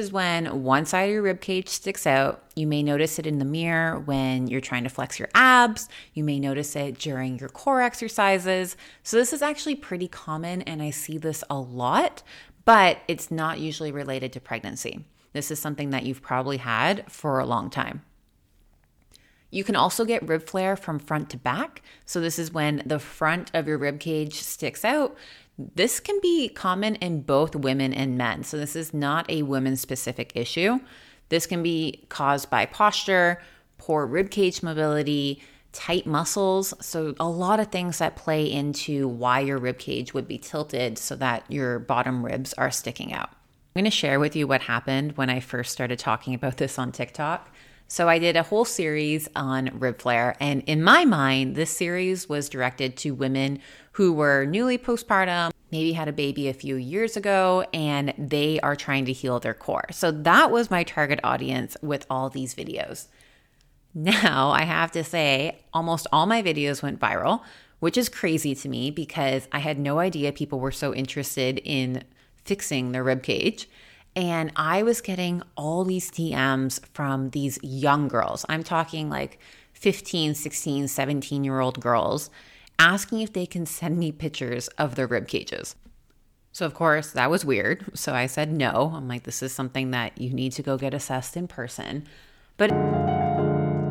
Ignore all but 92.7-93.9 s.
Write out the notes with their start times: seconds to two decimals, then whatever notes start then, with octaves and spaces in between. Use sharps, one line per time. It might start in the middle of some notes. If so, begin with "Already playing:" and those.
Already playing: F#2 D3 F3 G#3 F5 F#5
92.93 F#2 F5
93.07 F#5
93.21 F5
93.38 D3 F3 G#3 F5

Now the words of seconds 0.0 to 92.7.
is when one side of your rib cage sticks out. You may notice it in the mirror when you're trying to flex your abs. You may notice it during your core exercises. So, this is actually pretty common, and I see this a lot, but it's not usually related to pregnancy. This is something that you've probably had for a long time. You can also get rib flare from front to back. So, this is when the front of your rib cage sticks out. This can be common in both women and men. So, this is not a women specific issue. This can be caused by posture, poor rib cage mobility, tight muscles. So, a lot of things that play into why your rib cage would be tilted so that your bottom ribs are sticking out. I'm going to share with you what happened when I first started talking about this on TikTok. So I did a whole series on rib flare. And in my mind, this series was directed to women who were newly postpartum, maybe had a baby a few years ago and they are trying to heal their core. So that was my target audience with all these videos. Now, I have to say, almost all my videos went viral, which is crazy to me because I had no idea people were so interested in fixing their rib cage. And I was getting all these DMs from these young girls. I'm talking like 15, 16, 17 year old girls asking if they can send me pictures of their rib cages. So, of course, that was weird. So I said no. I'm like, this is something that you need to go get assessed in person. But